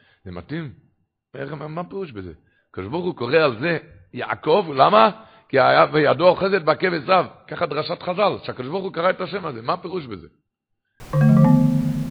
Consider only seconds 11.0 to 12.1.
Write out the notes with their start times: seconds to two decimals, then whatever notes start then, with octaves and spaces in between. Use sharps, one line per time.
11.13 D3
11.21 A3
11.29 F3
11.37 D#3
11.44 B3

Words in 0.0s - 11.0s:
זה מתאים? איך, מה פירוש בזה? הקדוש ברוך הוא קורא על זה יעקב, למה? כי היה בידו אוחזת בעקב עשיו. ככה דרשת חז"ל, שהקדוש ברוך הוא קרא את השם הזה, מה הפירוש בזה?